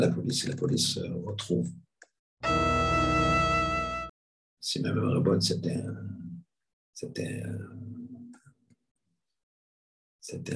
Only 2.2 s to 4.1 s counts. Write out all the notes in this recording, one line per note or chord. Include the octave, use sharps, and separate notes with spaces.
B1 E2 D#3 E5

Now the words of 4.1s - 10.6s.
Si même Rabon, c'était c'était c'était